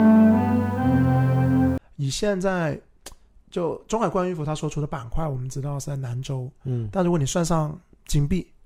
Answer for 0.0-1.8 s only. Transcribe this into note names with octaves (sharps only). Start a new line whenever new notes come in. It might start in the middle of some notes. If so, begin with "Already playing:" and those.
Already playing: G2 A3
B3
F2 C3 C4